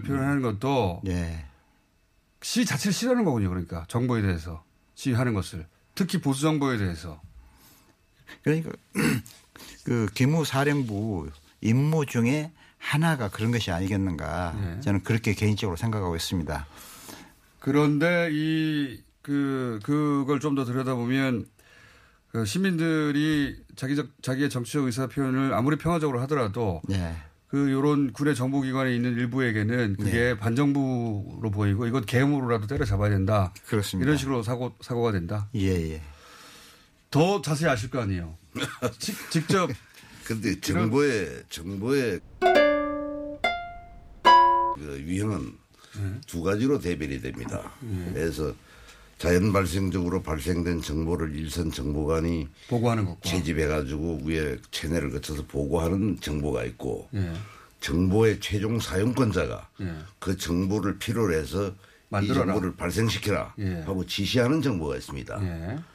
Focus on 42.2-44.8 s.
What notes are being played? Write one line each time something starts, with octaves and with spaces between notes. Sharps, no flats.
F#4 F5
D4 C#5 D5
F5
F4 C#5 F5 B5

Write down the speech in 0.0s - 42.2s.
표현하는 것도 예. 시 자체를 싫어하는 거군요. 그러니까 정보에 대해서 시위하는 것을 특히 보수 정보에 대해서 그러니까 그 기무사령부 임무 중에 하나가 그런 것이 아니겠는가. 예. 저는 그렇게 개인적으로 생각하고 있습니다. 그런데 이그 그걸 좀더 들여다보면 그 시민들이 자기적 자기의 정치적 의사 표현을 아무리 평화적으로 하더라도 예. 그 요런 군의 정보기관에 있는 일부에게는 그게 네. 반정부로 보이고 이건 계엄으로라도 때려잡아야 된다. 그렇습니다. 이런 식으로 사고 사고가 된다. 예, 예. 더 자세히 아실 거 아니에요. 직- 직접 근데 정보의 정보의